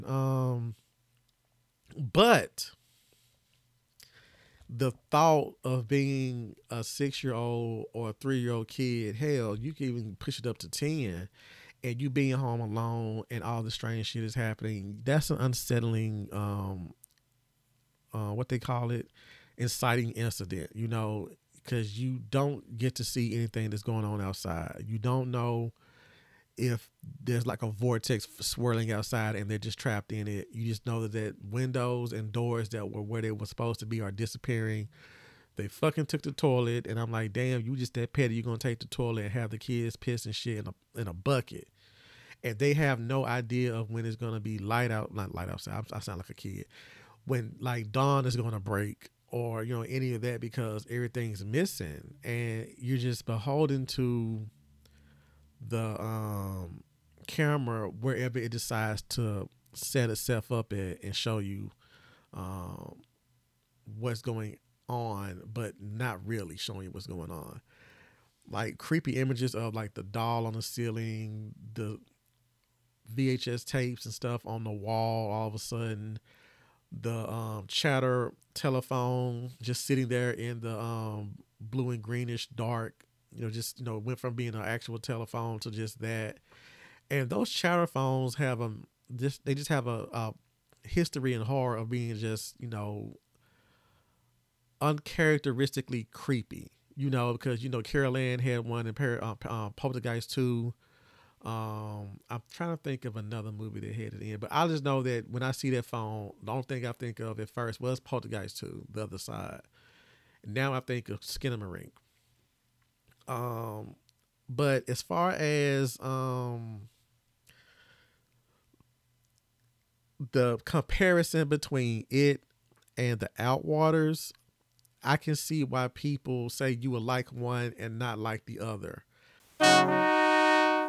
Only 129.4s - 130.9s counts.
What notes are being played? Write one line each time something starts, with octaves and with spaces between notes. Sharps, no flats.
C#3 F#3 D#4 F#4
D#4 F#4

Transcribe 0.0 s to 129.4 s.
Um, but the thought of being a six year old or a three year old kid, hell, you can even push it up to 10, and you being home alone and all the strange shit is happening, that's an unsettling, um, uh, what they call it, inciting incident, you know, because you don't get to see anything that's going on outside. You don't know if there's like a vortex swirling outside and they're just trapped in it. You just know that, that windows and doors that were where they were supposed to be are disappearing. They fucking took the toilet, and I'm like, damn, you just that petty. You're gonna take the toilet and have the kids piss and shit in a in a bucket, and they have no idea of when it's gonna be light out. Not light outside. I sound like a kid. When like dawn is gonna break, or you know any of that, because everything's missing, and you're just beholden to the um, camera wherever it decides to set itself up at and show you um, what's going on, but not really showing you what's going on. Like creepy images of like the doll on the ceiling, the VHS tapes and stuff on the wall. All of a sudden, the um, chatter telephone just sitting there in the um, blue and greenish dark you know, just you know, went from being an actual telephone to just that. And those chatter phones have a just they just have a, a history and horror of being just you know uncharacteristically creepy. You know, because you know Carol Anne had one in Par- uh, uh, Poltergeist two. Um, I'm trying to think of another movie that had it in, but I just know that when I see that phone, the only thing I think of at first was Poltergeist two, the other side. Now I think of Skinamarink. Um, but as far as um the comparison between it and the Outwaters, I can see why people say you would like one and not like the other.